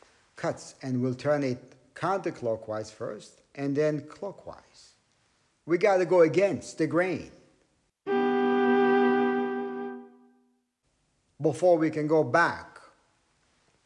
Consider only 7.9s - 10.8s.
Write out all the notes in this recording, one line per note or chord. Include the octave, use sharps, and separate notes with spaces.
B3 G4